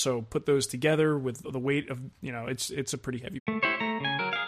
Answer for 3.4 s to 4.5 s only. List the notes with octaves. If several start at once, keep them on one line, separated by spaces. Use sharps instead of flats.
A3
E4 G4 C5 C#5
A3 A#5
C#3 G#5
F#3 A#4
G#4 F5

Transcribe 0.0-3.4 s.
So put those together with the weight of you know it's it's a pretty heavy